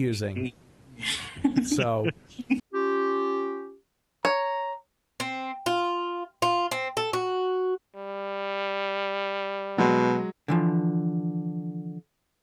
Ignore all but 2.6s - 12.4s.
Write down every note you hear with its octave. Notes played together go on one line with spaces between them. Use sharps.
C#4 F4 G4
C#5 A#5
C4
F4
F4
C4
A4
F#4
G3
B2 F#3 G#3
D3 E3 F3